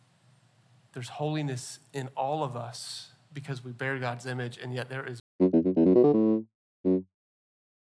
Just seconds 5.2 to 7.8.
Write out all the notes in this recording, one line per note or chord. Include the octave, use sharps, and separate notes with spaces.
F#2
E2
F#2
E2
F#2
B2
D3
A2
F#2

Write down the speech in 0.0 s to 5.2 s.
There's holiness in all of us because we bear God's image, and yet there is